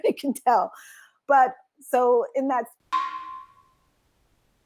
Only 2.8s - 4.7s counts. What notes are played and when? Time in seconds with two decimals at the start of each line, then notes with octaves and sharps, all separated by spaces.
2.93 C6 C#6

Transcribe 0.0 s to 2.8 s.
can tell. But so in that